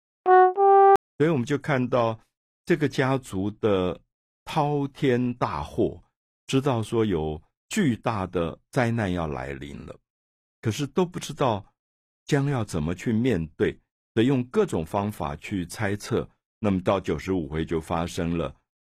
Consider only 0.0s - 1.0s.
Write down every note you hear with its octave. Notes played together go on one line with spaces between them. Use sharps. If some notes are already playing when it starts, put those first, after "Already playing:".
F#4
G4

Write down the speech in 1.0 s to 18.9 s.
所以，我们就看到。这个家族的滔天大祸，知道说有巨大的灾难要来临了，可是都不知道将要怎么去面对，得用各种方法去猜测。那么到九十五回就发生了